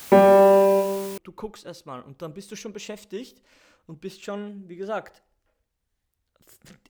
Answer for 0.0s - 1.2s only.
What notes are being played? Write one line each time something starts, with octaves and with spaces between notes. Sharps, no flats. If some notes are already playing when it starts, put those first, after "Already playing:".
G3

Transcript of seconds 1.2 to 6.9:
du guckst erstmal und dann bist du schon beschäftigt und bist schon, wie gesagt,